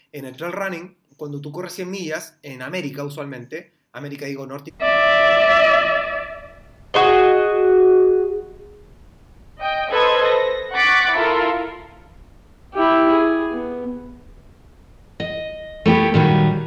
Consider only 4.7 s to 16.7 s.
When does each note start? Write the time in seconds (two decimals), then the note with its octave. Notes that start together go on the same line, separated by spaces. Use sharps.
4.81 D5 E5
6.94 F#4 G#4 D#5
9.60 D#5 G5
9.91 A4 B4 C5 D#5 G#6
10.27 A#6
10.74 F#5 C#6 D6 F#6 A6 B6
11.14 E4 F4 A4 A#4
12.74 E4 G4
13.11 G#4
13.51 B3
15.20 D#5
15.86 A3 B3 G4 C#5
16.14 A#2 D#3 F#3 G3 D#4